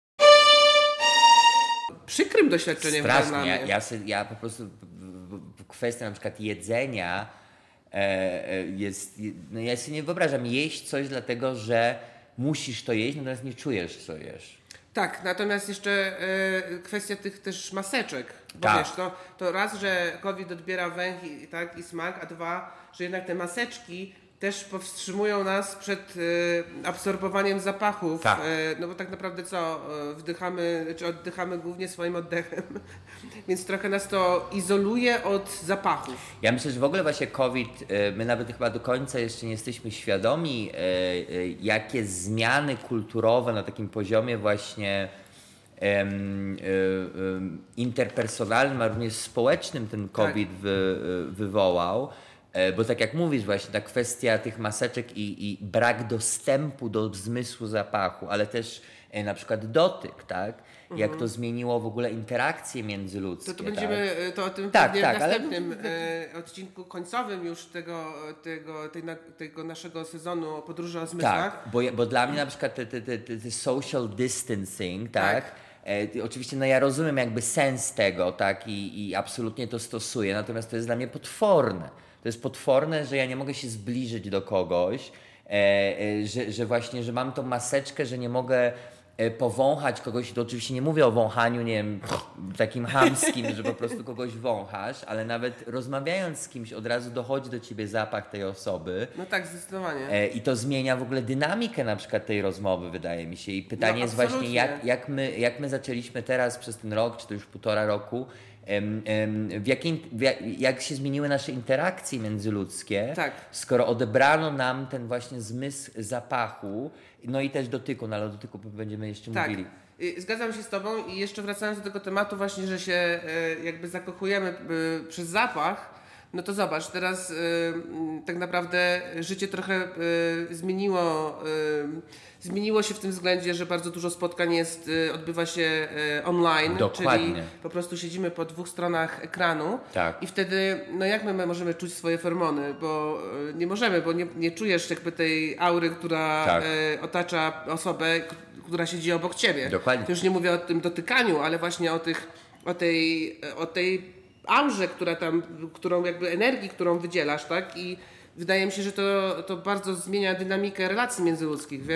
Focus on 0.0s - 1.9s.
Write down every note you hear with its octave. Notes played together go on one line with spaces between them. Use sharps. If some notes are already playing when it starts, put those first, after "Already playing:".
D5
A#5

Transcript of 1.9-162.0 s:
przykrym doświadczeniem Strasznie. dla mnie. Ja, ja, ja po prostu kwestia na przykład jedzenia jest, no ja sobie nie wyobrażam jeść coś dlatego, że musisz to jeść, natomiast nie czujesz, co jesz. Tak, natomiast jeszcze e, kwestia tych też maseczek. Bo tak. wiesz, to, to raz, że COVID odbiera węch i, tak, i smak, a dwa, że jednak te maseczki też powstrzymują nas przed e, absorbowaniem zapachów. Tak. E, no bo tak naprawdę co? E, wdychamy, czy oddychamy głównie swoim oddechem. Więc trochę nas to izoluje od zapachów. Ja myślę, że w ogóle właśnie COVID, my nawet chyba do końca jeszcze nie jesteśmy świadomi, jakie zmiany kulturowe na takim poziomie właśnie interpersonalnym, a również społecznym ten COVID tak. wy, wywołał. E, bo tak jak mówisz właśnie, ta kwestia tych maseczek i, i brak dostępu do zmysłu zapachu, ale też e, na przykład dotyk, tak? Mhm. Jak to mhm. zmieniło w ogóle interakcje międzyludzkie. To, to będziemy tak? to o tym tak, tak, w następnym ale... odcinku końcowym już tego, tego, tej, tego naszego sezonu podróży o zmysłach. Tak, bo, bo dla mnie na przykład te, te, te, te social distancing, tak? tak E, oczywiście no ja rozumiem jakby sens tego, tak, i, i absolutnie to stosuję, natomiast to jest dla mnie potworne. To jest potworne, że ja nie mogę się zbliżyć do kogoś, e, e, że, że właśnie, że mam tą maseczkę, że nie mogę E, powąchać kogoś, to oczywiście nie mówię o wąchaniu, nie wiem, takim hamskim, że po prostu kogoś wąchasz, ale nawet rozmawiając z kimś od razu dochodzi do ciebie zapach tej osoby. No tak, zdecydowanie. I to zmienia w ogóle dynamikę na przykład tej rozmowy, wydaje mi się. I pytanie no, jest właśnie, jak, jak, my, jak my zaczęliśmy teraz przez ten rok, czy to już półtora roku, w jakim, jak się zmieniły nasze interakcje międzyludzkie, tak. skoro odebrano nam ten właśnie zmysł zapachu, no i też dotyku, no ale o dotyku będziemy jeszcze tak. mówili. Zgadzam się z Tobą i jeszcze wracając do tego tematu właśnie, że się e, jakby zakochujemy e, przez zapach, no to zobacz, teraz y, tak naprawdę życie trochę y, zmieniło, y, zmieniło się w tym względzie, że bardzo dużo spotkań jest, odbywa się online, Dokładnie. czyli po prostu siedzimy po dwóch stronach ekranu tak. i wtedy, no jak my możemy czuć swoje hormony, bo nie możemy, bo nie, nie czujesz jakby tej aury, która tak. otacza osobę, która siedzi obok ciebie. Dokładnie. To już nie mówię o tym dotykaniu, ale właśnie o tych, o tej, o tej aurze, która tam, którą jakby energii, którą wydzielasz, tak? I wydaje mi się, że to, to bardzo zmienia dynamikę relacji międzyludzkich, wiesz?